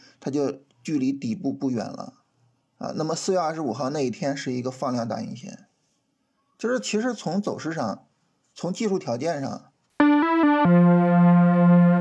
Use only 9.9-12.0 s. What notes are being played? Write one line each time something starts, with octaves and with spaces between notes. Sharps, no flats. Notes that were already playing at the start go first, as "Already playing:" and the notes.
D4
E4
D4
F3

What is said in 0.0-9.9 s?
它就距离底部不远了啊。那么四月二十五号那一天是一个放量大阴线，就是其实从走势上，从技术条件上，